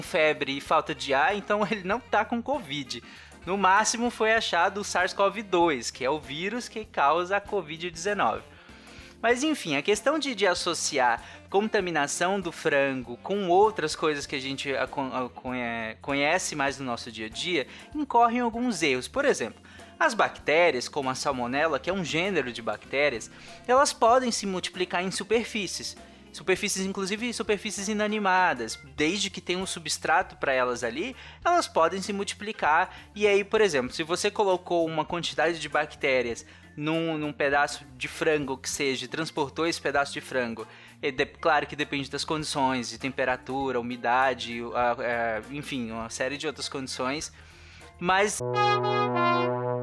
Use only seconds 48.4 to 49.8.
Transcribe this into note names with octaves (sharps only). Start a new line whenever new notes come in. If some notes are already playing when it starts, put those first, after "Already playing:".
Already playing: B2
G#4
G#4
F4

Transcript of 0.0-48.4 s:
febre e falta de ar, então ele não tá com Covid. No máximo foi achado o SARS-CoV-2, que é o vírus que causa a Covid-19. Mas enfim, a questão de, de associar contaminação do frango com outras coisas que a gente conhece mais no nosso dia a dia, incorrem alguns erros. Por exemplo, as bactérias, como a salmonela, que é um gênero de bactérias, elas podem se multiplicar em superfícies. Superfícies, inclusive superfícies inanimadas, desde que tenha um substrato para elas ali, elas podem se multiplicar. E aí, por exemplo, se você colocou uma quantidade de bactérias num, num pedaço de frango que seja, transportou esse pedaço de frango. É de, claro que depende das condições, de temperatura, umidade, a, a, enfim, uma série de outras condições. Mas,